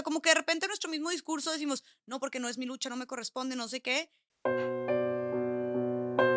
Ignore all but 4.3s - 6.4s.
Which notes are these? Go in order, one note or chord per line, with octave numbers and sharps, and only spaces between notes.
B2 C5
B2 D5
B2
B2
B2 C5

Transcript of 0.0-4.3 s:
como que de repente en nuestro mismo discurso decimos, no, porque no es mi lucha, no me corresponde, no sé qué,